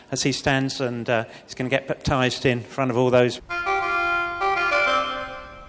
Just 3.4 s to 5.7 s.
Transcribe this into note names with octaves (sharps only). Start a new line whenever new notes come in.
F4
G4
F4
G4
F4
D4
C4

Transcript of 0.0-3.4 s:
as he stands and uh, he's going to get baptized in front of all those